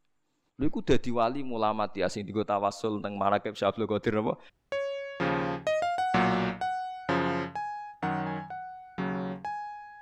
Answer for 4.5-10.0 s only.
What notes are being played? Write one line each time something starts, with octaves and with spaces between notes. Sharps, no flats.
C#5
D#2 C#3 F3
D#5
F5
F#5
B1 A#2 F#3
F#5
F#2 C#3 F3
G#5
F#2 D#3 F#3 F#5
G#5
F#5
D#2 C#3 F#3
G#5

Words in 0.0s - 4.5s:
Lha iku dadi wali mulamatiyah sing digo tawasul teng Marakib Syabdul Qadir apa?